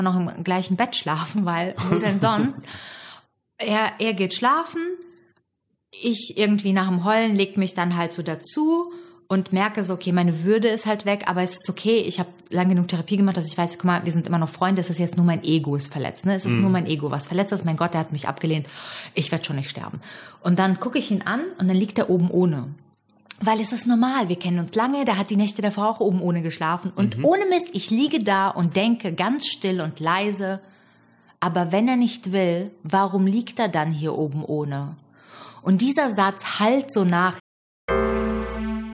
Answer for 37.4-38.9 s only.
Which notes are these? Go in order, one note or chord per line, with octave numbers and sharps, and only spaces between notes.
A#1 F#2 A3 G4 C5 C6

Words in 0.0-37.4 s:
noch im gleichen Bett schlafen, weil wo denn sonst? er, er geht schlafen, ich irgendwie nach dem Heulen leg mich dann halt so dazu und merke so, okay, meine Würde ist halt weg, aber es ist okay, ich habe lang genug Therapie gemacht, dass ich weiß, guck mal, wir sind immer noch Freunde, es ist jetzt nur mein Ego ist verletzt, ne? Es ist nur mein Ego, was verletzt ist, mein Gott, der hat mich abgelehnt, ich werde schon nicht sterben. Und dann gucke ich ihn an und dann liegt er oben ohne. Weil es ist normal, wir kennen uns lange, der hat die Nächte davor auch oben ohne geschlafen. Und ohne Mist, ich liege da und denke ganz still und leise, aber wenn er nicht will, warum liegt er dann hier oben ohne? Und dieser Satz hallt so nach